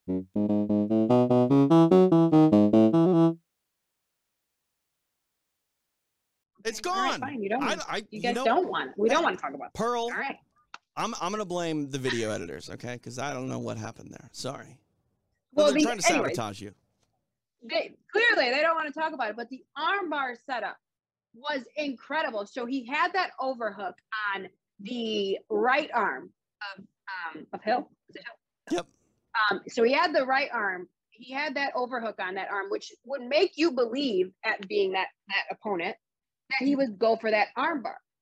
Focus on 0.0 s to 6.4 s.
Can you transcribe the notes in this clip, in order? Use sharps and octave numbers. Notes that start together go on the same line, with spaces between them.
F#2
G#2
G#2
G#2
A2
B2
B2
C#3
E3
F#3
E3
D#3
G#2
A2
E3
F#3
E3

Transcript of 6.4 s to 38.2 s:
It's All right, gone. fine. You don't. I, I, you guys know, don't want. We don't want to talk about. That. Pearl. All right. I'm I'm gonna blame the video editors, okay? Because I don't know what happened there. Sorry. Well, they're the, trying to anyways, sabotage you. They, clearly they don't want to talk about it, but the armbar setup was incredible. So he had that overhook on the right arm of um of Hill. Hill? Yep. Um, so he had the right arm. He had that overhook on that arm, which would make you believe, at being that that opponent, that he would go for that armbar.